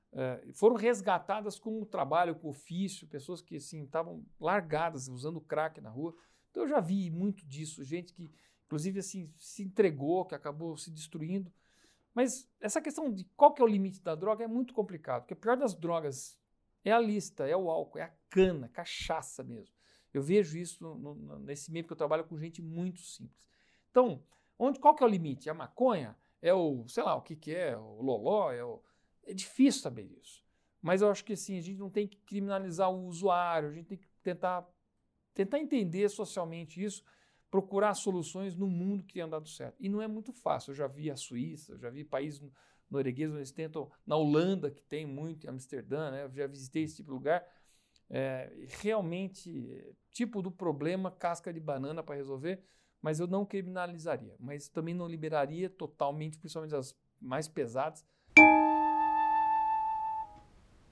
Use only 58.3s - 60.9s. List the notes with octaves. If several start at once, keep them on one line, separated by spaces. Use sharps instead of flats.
D#4 G#5 A5 D7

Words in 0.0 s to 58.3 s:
é, foram resgatadas com o trabalho, com o ofício, pessoas que assim, estavam largadas, usando crack na rua. Então eu já vi muito disso, gente que, inclusive, assim, se entregou, que acabou se destruindo. Mas essa questão de qual que é o limite da droga é muito complicado, porque a pior das drogas é a lista, é o álcool, é a cana, cachaça mesmo. Eu vejo isso no, no, nesse meio que eu trabalho com gente muito simples. Então, onde, qual que é o limite? É a maconha? É o, sei lá, o que, que é? O loló? É, o... é difícil saber isso. Mas eu acho que assim, a gente não tem que criminalizar o usuário, a gente tem que tentar, tentar entender socialmente isso procurar soluções no mundo que tenha dado certo. E não é muito fácil. Eu já vi a Suíça, eu já vi países noruegueses onde eles tentam, na Holanda, que tem muito, em Amsterdã, né? eu já visitei esse tipo de lugar. É, realmente, tipo do problema, casca de banana para resolver, mas eu não criminalizaria, mas também não liberaria totalmente, principalmente as mais pesadas,